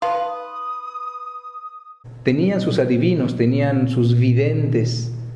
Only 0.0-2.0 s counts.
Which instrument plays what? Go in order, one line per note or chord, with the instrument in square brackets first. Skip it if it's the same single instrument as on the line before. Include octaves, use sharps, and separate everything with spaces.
[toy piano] D#4 C6 [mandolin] B4 [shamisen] F5 [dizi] D#6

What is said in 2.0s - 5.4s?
tenían sus adivinos, tenían sus videntes,